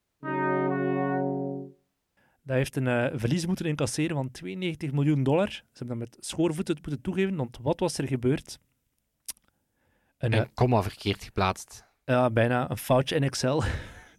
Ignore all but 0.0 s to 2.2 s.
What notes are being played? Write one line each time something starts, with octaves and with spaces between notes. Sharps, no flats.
C#3 F#3 D#4
F#4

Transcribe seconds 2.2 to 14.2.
Dat heeft een eh, verlies moeten incasseren van 92 miljoen dollar. Ze hebben dat met schoorvoeten moeten toegeven, want wat was er gebeurd? Een, eh, En komma verkeerd geplaatst. ja, bijna een foutje in Excel.